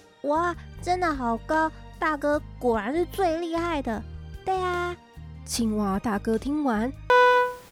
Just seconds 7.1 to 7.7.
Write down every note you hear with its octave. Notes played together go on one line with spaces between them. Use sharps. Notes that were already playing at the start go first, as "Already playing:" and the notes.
Already playing: B4